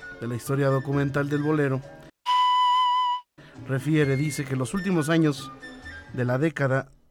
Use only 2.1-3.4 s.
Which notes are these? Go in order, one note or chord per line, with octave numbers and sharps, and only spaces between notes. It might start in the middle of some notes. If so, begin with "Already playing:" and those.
B5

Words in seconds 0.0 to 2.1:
de la historia documental del bolero,